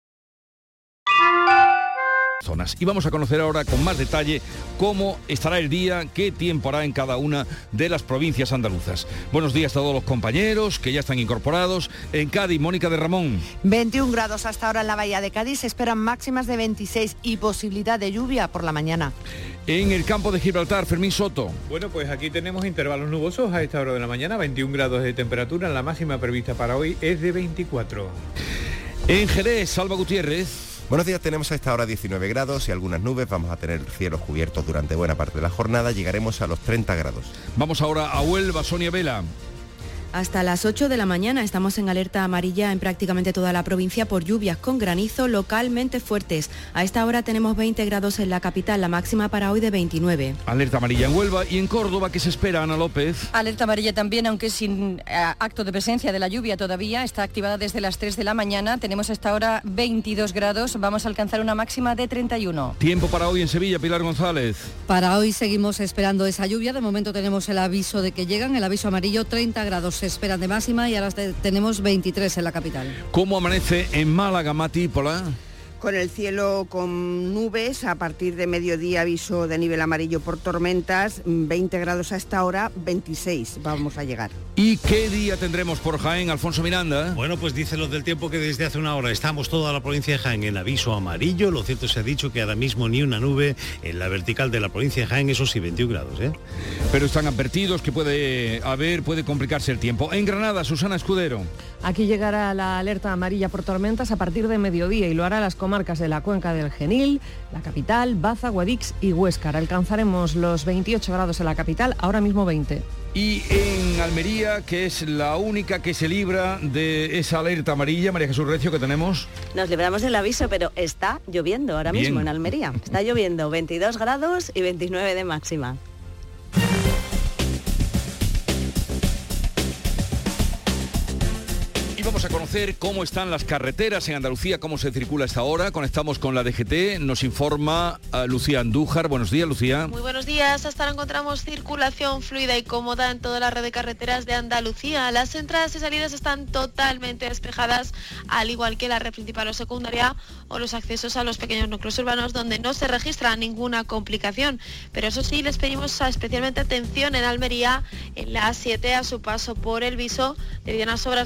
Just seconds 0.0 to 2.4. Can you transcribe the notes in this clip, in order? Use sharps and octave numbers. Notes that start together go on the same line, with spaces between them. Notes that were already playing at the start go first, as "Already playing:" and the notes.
B5 D6 D#7 F7
F4
F#5 G5 E7
C5